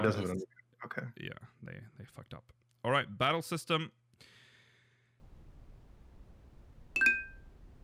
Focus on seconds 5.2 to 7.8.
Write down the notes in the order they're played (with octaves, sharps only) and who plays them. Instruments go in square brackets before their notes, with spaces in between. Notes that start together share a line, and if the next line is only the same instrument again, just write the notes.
[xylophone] E7
G6
D#7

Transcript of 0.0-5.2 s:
Uh, doesn't. Okay. Yeah, they they fucked up. All right, battle system.